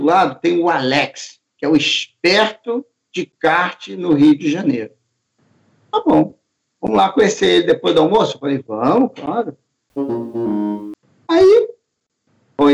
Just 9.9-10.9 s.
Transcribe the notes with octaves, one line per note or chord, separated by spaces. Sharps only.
C#3
A#2
A#2
G#2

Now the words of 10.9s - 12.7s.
Aí, foi